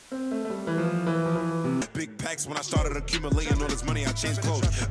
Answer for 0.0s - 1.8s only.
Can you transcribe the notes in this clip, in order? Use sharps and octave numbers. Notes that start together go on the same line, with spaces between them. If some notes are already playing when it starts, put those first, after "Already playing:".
C4
A3
A3
G3
E3
F3
E3
F3
E3
C3